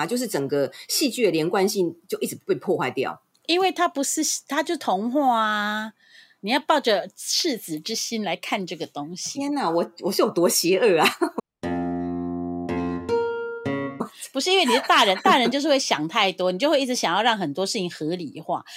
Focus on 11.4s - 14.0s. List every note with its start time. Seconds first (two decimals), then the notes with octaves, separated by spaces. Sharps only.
11.63 F2
12.69 F2
13.09 A#4
13.66 C#3